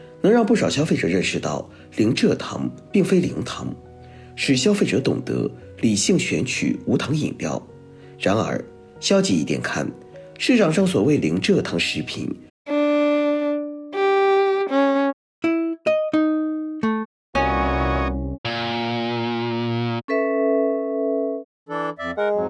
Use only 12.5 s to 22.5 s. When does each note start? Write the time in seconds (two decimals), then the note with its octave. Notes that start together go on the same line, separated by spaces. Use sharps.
12.69 D4
13.95 G4
14.70 C#4
15.44 E4
15.87 D#5
16.13 D#4
16.83 A3
17.35 C2 A#2 E3 C#4 F#4 C#5 D#5
18.45 A#2
20.08 C#4 A4 B4 E5
21.69 E3 D4 A4
21.99 F2 D5 E5
22.17 G#3 A#4 F#5
22.35 F2 G#2 F#3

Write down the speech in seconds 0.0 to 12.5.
能让不少消费者认识到零蔗糖并非零糖，使消费者懂得理性选取无糖饮料。然而，消极一点看，市场上所谓零蔗糖食品